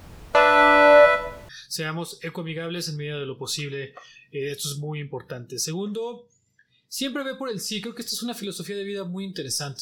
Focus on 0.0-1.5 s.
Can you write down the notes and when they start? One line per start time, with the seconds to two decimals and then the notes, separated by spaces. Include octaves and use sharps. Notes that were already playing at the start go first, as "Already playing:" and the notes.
0.35 D4 B4 E5